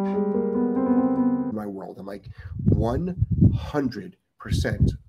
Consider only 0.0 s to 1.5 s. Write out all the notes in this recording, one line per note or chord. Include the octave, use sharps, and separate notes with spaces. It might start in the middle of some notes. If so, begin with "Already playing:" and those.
Already playing: G3
G#3
A#3
B3
C4
B3
C4
B3